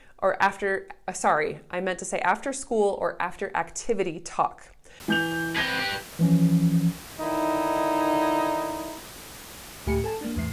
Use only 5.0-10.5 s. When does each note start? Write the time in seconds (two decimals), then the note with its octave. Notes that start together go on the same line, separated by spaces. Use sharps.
5.08 E3 G6 F7
5.56 C4 B4 G#6 A#6 G7
5.79 G4 B4
6.19 E3 F3 C#4
7.20 D3 D#3 D#4 E4
9.86 D2 A2 G4 G#5 B5 C#7
10.04 A4 G#5 A5
10.21 A#3 D4
10.36 E2 A2 C7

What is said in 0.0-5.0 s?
or after, uh, sorry, I meant to say after school or after activity talk.